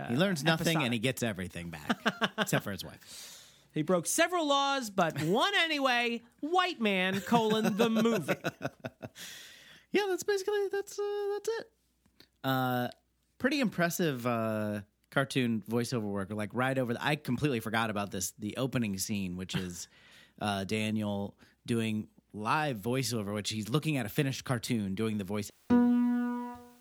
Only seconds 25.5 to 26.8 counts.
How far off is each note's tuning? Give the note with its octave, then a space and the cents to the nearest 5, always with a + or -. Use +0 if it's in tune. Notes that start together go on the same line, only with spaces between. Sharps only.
B3 -30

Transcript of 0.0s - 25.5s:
Uh, He learns nothing and he gets everything back, except for his wife. He broke several laws, but one anyway. White man colon the movie. Yeah, that's basically that's uh, that's it. Uh, pretty impressive uh, cartoon voiceover work. Like right over, the, I completely forgot about this. The opening scene, which is uh, Daniel doing live voiceover, which he's looking at a finished cartoon doing the voice